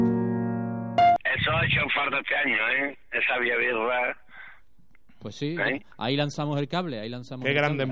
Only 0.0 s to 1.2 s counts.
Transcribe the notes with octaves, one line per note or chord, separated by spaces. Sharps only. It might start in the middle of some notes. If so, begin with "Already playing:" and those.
Already playing: A#2 F#3 A#3
F5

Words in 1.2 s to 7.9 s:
eso ha hecho falta este año, ¿eh? Esa vía birra. Pues sí, ¿Eh? ahí lanzamos el cable, ahí lanzamos Qué el grandes cable.